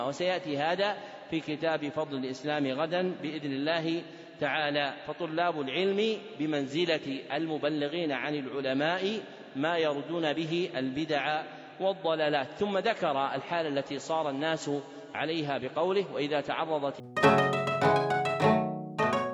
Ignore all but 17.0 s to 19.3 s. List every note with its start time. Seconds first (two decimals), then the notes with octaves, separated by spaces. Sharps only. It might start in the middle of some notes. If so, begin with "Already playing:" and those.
Already playing: B2
17.17 D#5
17.23 C#3 F#3 A3 E5
17.38 D#5
17.53 E5
17.67 E5
17.81 C#3 E3 G#3 F#5
17.96 G#5
18.10 F#5
18.25 E5
18.40 D#3 F#3 A3
18.98 B2 A3 D#5
19.13 C#5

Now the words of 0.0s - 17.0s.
وسيأتي هذا في كتاب فضل الإسلام غدا بإذن الله تعالى. فطلاب العلم بمنزلة المبلغين عن العلماء ما يردون به البدع والضلالات. ثم ذكر الحالة التي صار الناس عليها بقوله وإذا تعرضت